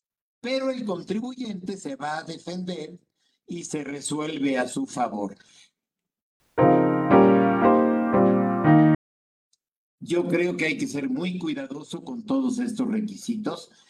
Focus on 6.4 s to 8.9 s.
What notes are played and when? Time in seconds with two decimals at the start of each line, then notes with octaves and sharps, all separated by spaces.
6.58 C#3 F3 C4 D#4 A#4
7.09 A#2 G3 C#4 G4 A#4
7.61 A#3 D#4 G4 C5
8.13 A#2 G3 C4
8.64 D#3 A#3 D#4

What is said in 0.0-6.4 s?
pero el contribuyente se va a defender y se resuelve a su favor.